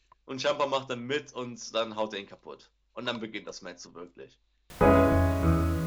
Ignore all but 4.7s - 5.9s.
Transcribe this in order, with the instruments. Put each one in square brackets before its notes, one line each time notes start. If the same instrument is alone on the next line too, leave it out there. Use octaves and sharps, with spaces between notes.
[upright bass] F2 [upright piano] G#3 C#4 E4 G#4 B4
[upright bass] F2
E2